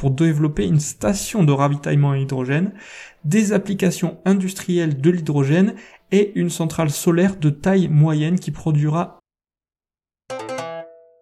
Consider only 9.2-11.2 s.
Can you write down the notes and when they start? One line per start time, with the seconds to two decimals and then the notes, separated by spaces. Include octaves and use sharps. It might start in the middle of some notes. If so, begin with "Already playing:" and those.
10.30 C4
10.39 A2
10.49 C4
10.58 E3